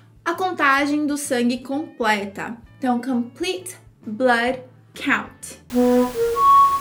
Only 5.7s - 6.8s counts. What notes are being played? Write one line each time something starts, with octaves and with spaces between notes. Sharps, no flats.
B3
A#4
C#6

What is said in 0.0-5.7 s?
a contagem do sangue completa. Então, Complete Blood Count.